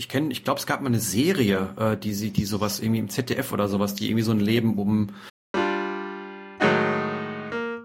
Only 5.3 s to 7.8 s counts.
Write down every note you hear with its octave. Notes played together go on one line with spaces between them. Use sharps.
G3 D4 F4
A2 D#3 F#3 G#3 D#4 F#4
A#3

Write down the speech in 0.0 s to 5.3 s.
Ich kenne, ich glaube, es gab mal eine Serie, äh, die sie, die sowas irgendwie im ZDF oder sowas, die irgendwie so ein Leben um